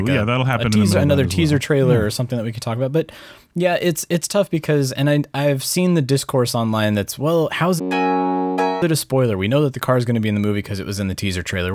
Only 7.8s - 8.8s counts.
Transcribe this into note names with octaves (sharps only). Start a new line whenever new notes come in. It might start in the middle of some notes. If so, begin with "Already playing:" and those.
Already playing: F#2
F#4 A#4 E5 G#5
F#4 A#4 E5 G#5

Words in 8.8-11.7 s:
it a spoiler? We know that the car is going to be in the movie because it was in the teaser trailer.